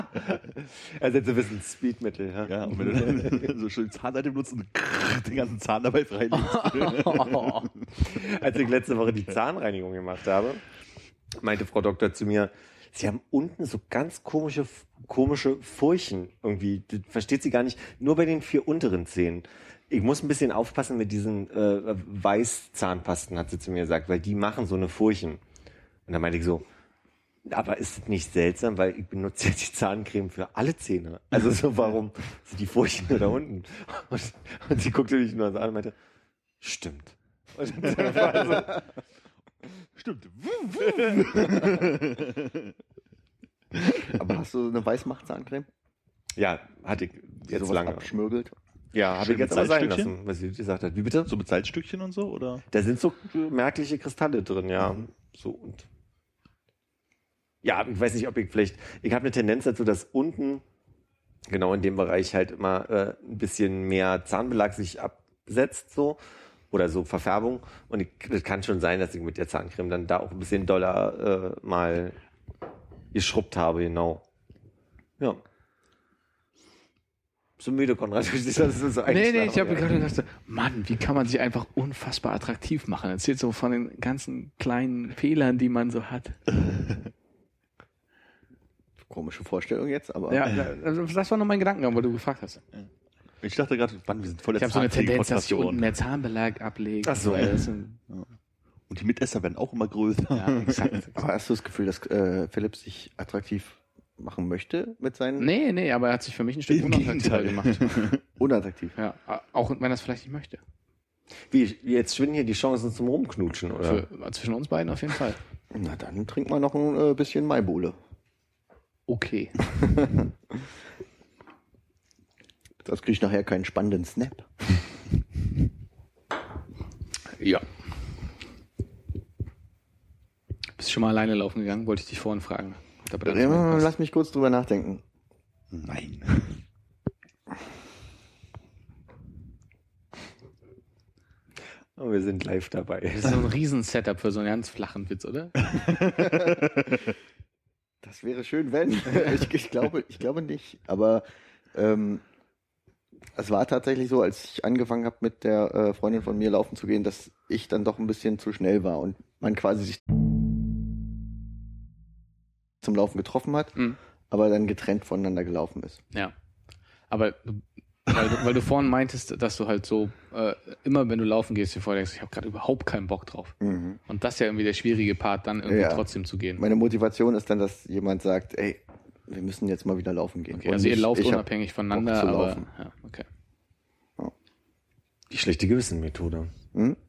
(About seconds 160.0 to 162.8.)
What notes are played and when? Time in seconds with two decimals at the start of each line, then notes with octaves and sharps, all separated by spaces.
160.09 A1 D#3 F3 A3